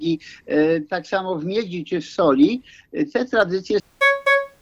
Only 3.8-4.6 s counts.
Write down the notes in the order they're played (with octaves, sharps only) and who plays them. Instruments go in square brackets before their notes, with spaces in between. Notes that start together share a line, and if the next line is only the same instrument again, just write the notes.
[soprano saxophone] C#5
C#5